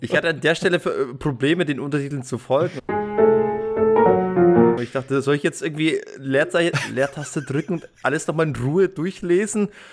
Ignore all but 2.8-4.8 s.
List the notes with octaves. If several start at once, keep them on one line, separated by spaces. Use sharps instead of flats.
G#3 G#4
A3 A4
A3 A4
A#3 A#4
F#3 F#4
F3 F4
A#2 A#3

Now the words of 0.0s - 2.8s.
Ich hatte an der Stelle äh, Probleme, den Untertiteln zu folgen.